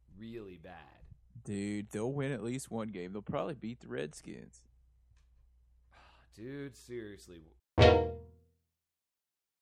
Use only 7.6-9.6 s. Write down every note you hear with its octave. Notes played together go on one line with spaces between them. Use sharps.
E2 G#2 B2 A#3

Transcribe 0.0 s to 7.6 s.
really bad. Dude, they'll win at least one game. They'll probably beat the Redskins. Dude, seriously,